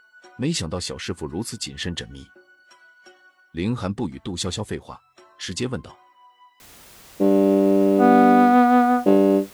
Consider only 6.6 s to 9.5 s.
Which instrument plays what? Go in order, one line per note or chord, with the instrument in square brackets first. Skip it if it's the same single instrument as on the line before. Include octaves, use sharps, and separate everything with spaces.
[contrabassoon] G2
[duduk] B3
[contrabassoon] G2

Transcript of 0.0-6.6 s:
没想到小师傅如此谨慎缜密。林寒不与杜潇潇废话，直接问道